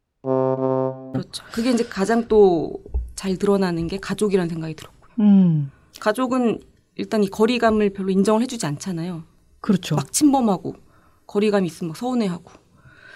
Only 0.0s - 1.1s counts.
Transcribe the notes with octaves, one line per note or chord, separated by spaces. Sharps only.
C3
C3